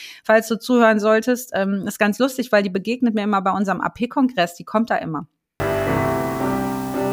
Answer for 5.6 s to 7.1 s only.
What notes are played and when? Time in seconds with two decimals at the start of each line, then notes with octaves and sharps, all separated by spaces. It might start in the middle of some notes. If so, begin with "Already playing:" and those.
Already playing: G1 G2 G3 E4 G4
5.87 D2 C3 E3 A3 E4
6.40 C2 C3 G3 D4 G4
6.94 C3 G3 D4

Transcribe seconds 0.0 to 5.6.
Falls du zuhören solltest, ähm, ist ganz lustig, weil die begegnet mir immer bei unserem AP-Kongress, die kommt da immer.